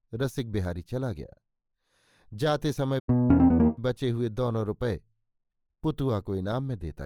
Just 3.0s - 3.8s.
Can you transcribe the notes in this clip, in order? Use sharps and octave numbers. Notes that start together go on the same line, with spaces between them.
B2
E2 C#4
C4
E2 B3
A#3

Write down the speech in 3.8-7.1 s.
बचे हुए दोनों रुपए पुतुआ को इनाम में देता